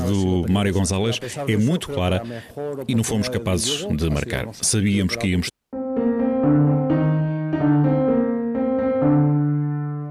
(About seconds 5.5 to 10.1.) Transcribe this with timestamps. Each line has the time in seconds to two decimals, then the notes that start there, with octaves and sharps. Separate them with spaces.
5.73 C4
5.96 A#3
6.19 C4
6.43 D3 D4
6.67 C4
6.90 D#3 D#4
7.53 D#4
7.60 D3 D4
7.84 C4
8.08 A#3
8.55 C4
8.79 C4
9.01 D3 D4